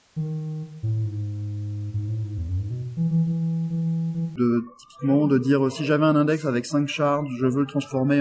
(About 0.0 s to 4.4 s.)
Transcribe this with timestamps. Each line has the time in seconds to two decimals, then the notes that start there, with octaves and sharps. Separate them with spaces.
0.16 D#3
0.83 A2
1.05 G#2
1.94 G#2
2.08 A2
2.23 G#2
2.38 E2
2.48 F#2
2.59 G#2
2.70 B2
2.97 E3
3.11 E3
3.26 E3
3.70 E3
4.14 E3